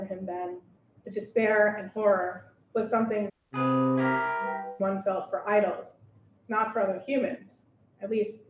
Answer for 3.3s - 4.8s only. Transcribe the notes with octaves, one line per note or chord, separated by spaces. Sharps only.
C3 G#4 B4
E4 G4 A#4
G3 B4 G5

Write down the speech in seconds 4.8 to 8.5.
one felt for idols, not for other humans, at least